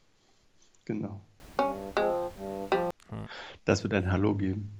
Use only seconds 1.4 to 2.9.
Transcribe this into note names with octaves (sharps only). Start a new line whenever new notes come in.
G2 C#4
F3 G#3 C4
G2
F3 G3